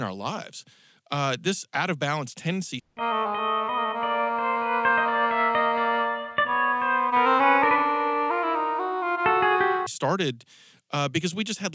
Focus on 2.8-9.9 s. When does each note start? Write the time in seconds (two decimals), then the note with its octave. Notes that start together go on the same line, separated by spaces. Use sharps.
2.99 A#3 D#5
3.12 A3
3.26 G#3
3.34 D#5
3.40 A3
3.69 B3 D#5
3.77 A#3
3.85 A3
3.94 A#3
4.03 D5
4.38 C5
4.62 B4
4.85 C5
4.98 D#5
5.08 D5
5.31 E5
5.55 D#5
5.77 D5
6.38 D5
6.47 B3 C#5
6.82 C5
7.12 B3 A#4
7.26 C4
7.39 C#4 B4
7.63 D4 A#4
7.71 B4
7.78 A#4
8.31 F4
8.43 E4
8.56 D#4
8.79 F#4
9.02 F4
9.17 F4
9.26 F#4 A4
9.42 G#4
9.60 G4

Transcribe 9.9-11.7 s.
started uh, because we just had